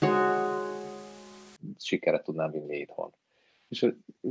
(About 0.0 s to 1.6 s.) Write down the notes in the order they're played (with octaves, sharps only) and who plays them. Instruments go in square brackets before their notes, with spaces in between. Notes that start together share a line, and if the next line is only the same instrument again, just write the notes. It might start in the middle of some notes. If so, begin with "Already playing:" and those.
[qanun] G#3 F#4 C#5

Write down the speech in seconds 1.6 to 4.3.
sikere tudnám vinni itthon. És